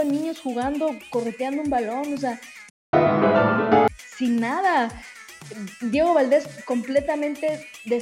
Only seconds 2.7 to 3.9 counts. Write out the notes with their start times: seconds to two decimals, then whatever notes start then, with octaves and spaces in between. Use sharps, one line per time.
2.93 D#3 B3 F4 D#5 E5 F#5
3.06 G#2
3.21 G3 G#3 G4 B4 C5 E5
3.35 A2 D5 A5 F6
3.58 A3
3.71 A3 D4 G#4 A4 F5 F#5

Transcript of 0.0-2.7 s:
niños jugando, correteando un balón, o sea,